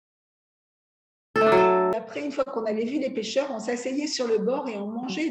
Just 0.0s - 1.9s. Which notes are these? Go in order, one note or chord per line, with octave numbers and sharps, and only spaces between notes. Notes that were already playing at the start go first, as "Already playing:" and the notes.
A4
A3
D4
F#3
A4